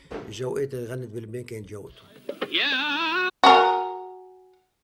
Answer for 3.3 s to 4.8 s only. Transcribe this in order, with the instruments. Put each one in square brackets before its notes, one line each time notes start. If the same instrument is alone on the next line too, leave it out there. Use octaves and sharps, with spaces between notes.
[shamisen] F#4 G#4 A#4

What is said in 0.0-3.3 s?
الجوقات اللي غنت بلبنان كانت جوقته يا